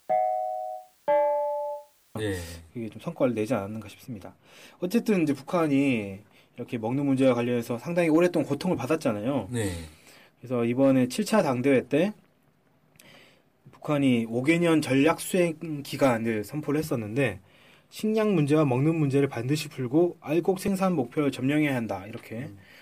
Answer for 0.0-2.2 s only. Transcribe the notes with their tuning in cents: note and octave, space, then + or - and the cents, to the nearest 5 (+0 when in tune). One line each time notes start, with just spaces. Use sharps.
D#5 +20 F#5 +0
D5 +0 A5 -35